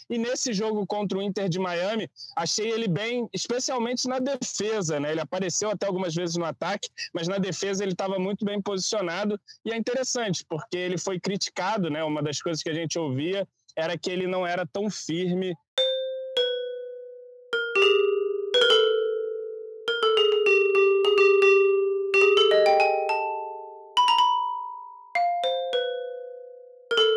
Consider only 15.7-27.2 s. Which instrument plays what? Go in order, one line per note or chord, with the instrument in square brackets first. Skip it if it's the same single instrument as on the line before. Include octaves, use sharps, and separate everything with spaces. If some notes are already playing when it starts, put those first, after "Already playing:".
[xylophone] C5
B4
A#4
G4
G#4
B4
A#4
A4
A#4
A4
G#4
G#4
G4
G4
G#4
G4
G4
G4
G#4
A4
D#5
G5
G#5
A5
B5
A#5
B5
F5
C5
B4
A#4
A4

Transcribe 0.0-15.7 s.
E nesse jogo contra o Inter de Miami, achei ele bem, especialmente na defesa, né? Ele apareceu até algumas vezes no ataque, mas na defesa ele estava muito bem posicionado. E é interessante, porque ele foi criticado, né? Uma das coisas que a gente ouvia era que ele não era tão firme